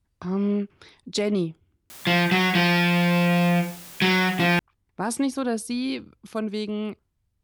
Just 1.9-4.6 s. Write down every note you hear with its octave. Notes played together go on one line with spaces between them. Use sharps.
F3
F#3
F3
F#3
F3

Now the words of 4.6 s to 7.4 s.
War es nicht so, dass sie von wegen,